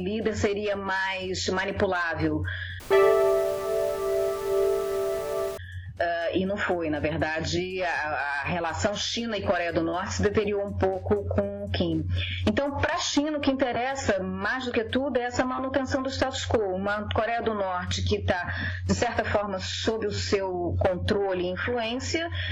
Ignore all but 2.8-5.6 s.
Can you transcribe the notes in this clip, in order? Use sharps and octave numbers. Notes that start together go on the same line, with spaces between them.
G4 A4 D5 E5